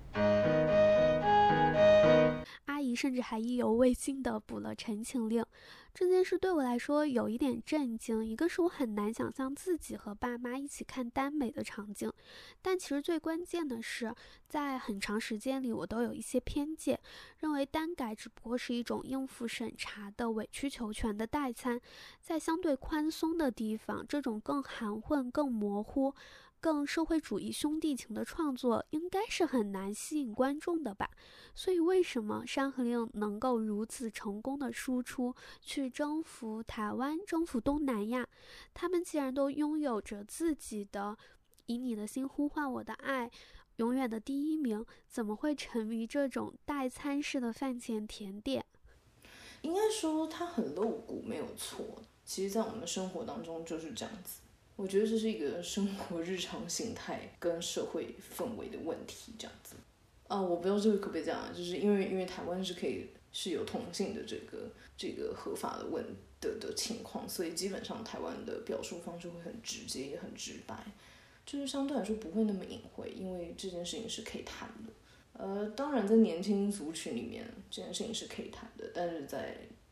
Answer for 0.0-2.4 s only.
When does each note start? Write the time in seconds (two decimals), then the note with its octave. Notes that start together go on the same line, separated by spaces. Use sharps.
0.15 G#2 D#5
0.43 D#3 B3
0.69 G#2 D#5
0.96 D#3 B3
1.23 G#2 G#4
1.49 D#3 B3
1.76 G#2 D#5
2.03 D#3 B3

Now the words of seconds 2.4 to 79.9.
阿姨甚至还意犹未尽地补了《陈情令》。这件事对我来说有一点震惊，一个是我很难想象自己和爸妈一起看耽美的场景，但其实最关键的是，在很长时间里我都有一些偏见，认为耽改只不过是一种应付审查的委曲求全的代餐，在相对宽松的地方，这种更含混、更模糊。更社会主义兄弟情的创作应该是很难吸引观众的吧？所以为什么《山河令》能够如此成功的输出，去征服台湾、征服东南亚？他们既然都拥有着自己的“以你的心呼唤我的爱”，永远的第一名，怎么会沉迷这种代餐式的饭前甜点？应该说它很露骨，没有错。其实，在我们生活当中就是这样子。我觉得这是一个生活日常形态跟社会氛围的问题，这样子。啊，我不知道这个可不可以讲啊，就是因为因为台湾是可以是有同性的这个这个合法的问的的情况，所以基本上台湾的表述方式会很直接，也很直白，就是相对来说不会那么隐晦，因为这件事情是可以谈的。呃，当然在年轻族群里面，这件事情是可以谈的，但是在